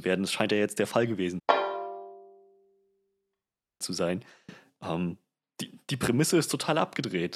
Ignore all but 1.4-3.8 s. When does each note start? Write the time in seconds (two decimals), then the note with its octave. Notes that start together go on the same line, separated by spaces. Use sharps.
1.49 G3 F4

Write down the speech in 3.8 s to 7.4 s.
zu sein. Ähm, die, die Prämisse ist total abgedreht,